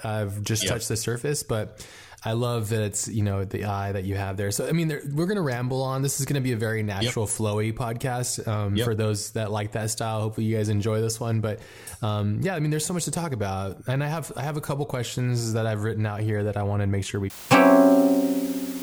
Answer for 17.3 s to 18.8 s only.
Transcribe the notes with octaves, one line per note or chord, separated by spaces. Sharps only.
F#3 C4 C#4 E4 G4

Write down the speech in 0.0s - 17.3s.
I've just yeah. touched the surface, but I love that it's you know the eye that you have there. So I mean, there, we're going to ramble on. This is going to be a very natural, yep. flowy podcast um, yep. for those that like that style. Hopefully, you guys enjoy this one. But um, yeah, I mean, there's so much to talk about, and I have I have a couple questions that I've written out here that I want to make sure we